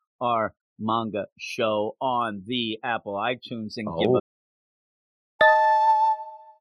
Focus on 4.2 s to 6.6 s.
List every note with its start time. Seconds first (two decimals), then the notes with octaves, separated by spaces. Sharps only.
5.41 D#5 A5 A6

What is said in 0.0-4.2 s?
our manga show on the Apple iTunes and give Oh.